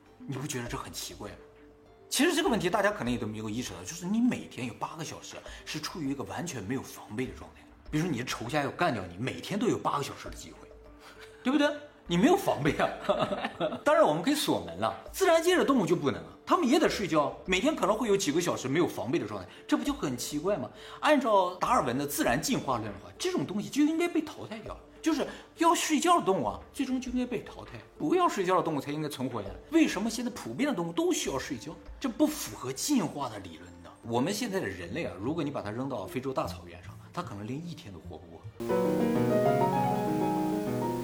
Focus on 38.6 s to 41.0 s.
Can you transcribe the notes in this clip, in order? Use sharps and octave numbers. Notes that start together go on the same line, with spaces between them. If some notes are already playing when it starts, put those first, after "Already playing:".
Already playing: A#2
F#3 B4
D#3
A#3
B2
G#3 D#5
C#3 F5
F#3 A#5
B2 G#5
F#5
G#3 G#5
D#3
F#3 G#5
D#3
G#3
B2
F3 A#5